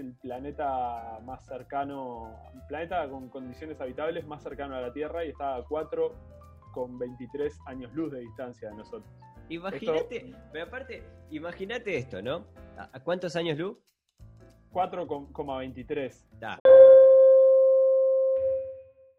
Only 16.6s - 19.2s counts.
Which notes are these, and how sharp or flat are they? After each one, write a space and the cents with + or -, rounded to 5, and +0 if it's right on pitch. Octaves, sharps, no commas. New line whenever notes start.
C5 +20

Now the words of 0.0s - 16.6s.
el planeta más cercano, planeta con condiciones habitables más cercano a la Tierra y está a 4 con 23 años luz de distancia de nosotros. Imagínate, pero aparte, imagínate esto, ¿no? ¿A cuántos años luz? 4,23.